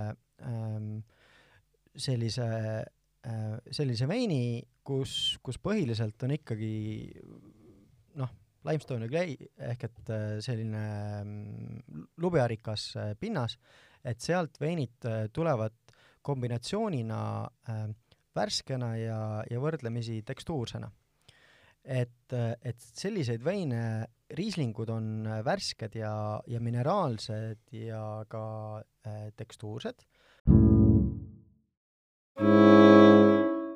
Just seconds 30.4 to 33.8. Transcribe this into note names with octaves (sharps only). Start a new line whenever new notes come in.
C#2 F#2 A2
G#2 C#4 E4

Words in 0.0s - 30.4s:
ähm, sellise äh,, sellise veini, kus, kus põhiliselt on ikkagi noh, limestone ja clay ehk et äh, selline mm, lubjarikas äh, pinnas, et sealt veinid tulevad kombinatsioonina äh, värskena ja, ja võrdlemisi tekstuursena et, et selliseid veine, riislingud on värsked ja, ja mineraalsed ja ka äh, tekstuursed